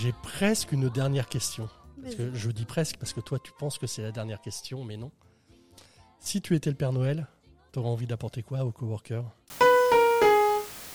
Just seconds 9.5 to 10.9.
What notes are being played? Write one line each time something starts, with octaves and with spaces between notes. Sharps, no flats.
B4
A#4
G#4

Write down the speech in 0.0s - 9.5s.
presque une dernière question. Parce que je dis presque parce que toi tu penses que c'est la dernière question, mais non. Si tu étais le Père Noël, t'aurais envie d'apporter quoi aux coworkers